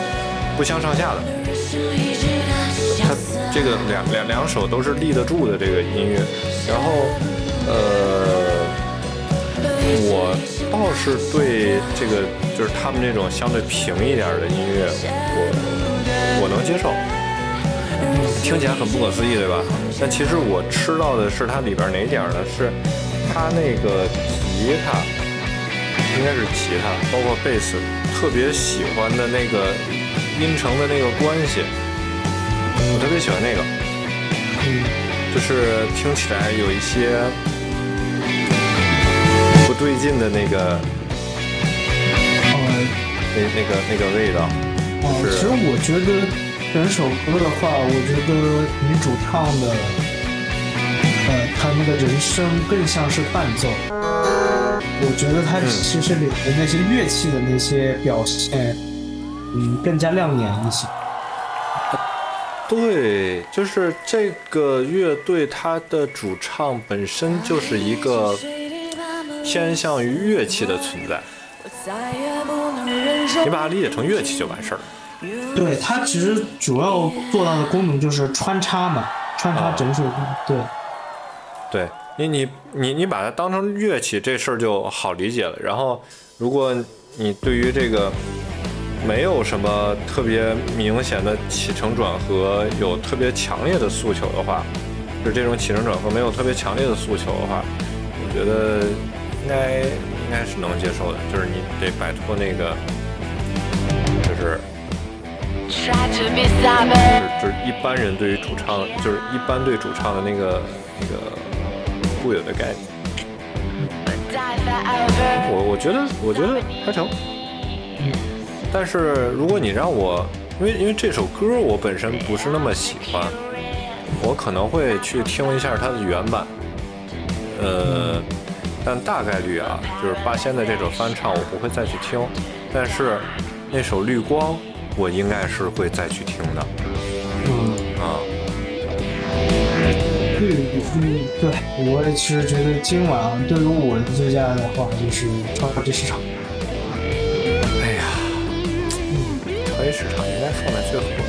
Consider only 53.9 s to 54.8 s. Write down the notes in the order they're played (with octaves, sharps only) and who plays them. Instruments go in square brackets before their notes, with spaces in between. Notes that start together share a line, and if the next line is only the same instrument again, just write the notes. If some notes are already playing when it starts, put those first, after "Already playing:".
Already playing: [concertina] G#3
[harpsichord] E3
G3 B3 G4 A#4
B2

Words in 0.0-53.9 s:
不相上下的。它这个两两两首都是立得住的这个音乐，然后呃。我倒是对这个就是他们这种相对平一点的音乐，我我能接受，听起来很不可思议，对吧？但其实我吃到的是它里边哪点呢？是它那个吉他，应该是吉他，包括贝斯，特别喜欢的那个音程的那个关系，我特别喜欢那个，就是听起来有一些。不对劲的那个，呃，那那个那个味道，哦，是其实我觉得整首歌的话，我觉得女主唱的，呃，她那个人声更像是伴奏。